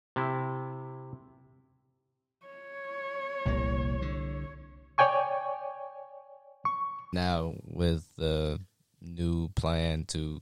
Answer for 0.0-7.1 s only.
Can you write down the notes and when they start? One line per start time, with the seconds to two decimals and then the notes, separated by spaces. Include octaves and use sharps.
0.16 C3 E4
2.46 C#5
3.46 F1 C2 A#2 A#3
4.02 D3
4.98 C#5 D5 G5 G#5 C#6
6.65 C#6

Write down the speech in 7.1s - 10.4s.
now with the new plan to